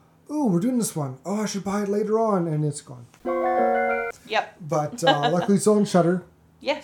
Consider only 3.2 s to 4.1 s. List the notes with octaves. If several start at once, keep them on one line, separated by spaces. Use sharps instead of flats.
B3 F4 C5 F5 C#6
E5 F#5 A6
A#3 A#4 C#5 F5 F#5
F#6 C7
A#4 F5 F6 F#6 D7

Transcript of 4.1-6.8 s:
Yep. But uh, luckily, it's on Shudder, Yes.